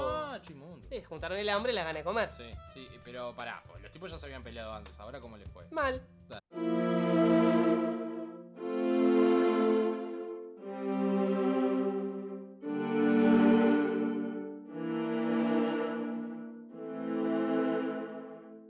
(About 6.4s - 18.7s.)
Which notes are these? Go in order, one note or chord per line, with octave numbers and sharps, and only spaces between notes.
F3 A#3 E4
A3 C4 F4 A4
G3 C4 G4
D3 G3 A#3 D4 A4
E3 A#3 D4
E3 A3 C4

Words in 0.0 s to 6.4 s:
Ah, Chimundo. Les juntaron el hambre y la gana de comer. Sí, sí, pero pará, pues, los tipos ya se habían peleado antes, ahora cómo le fue. Mal, Dale.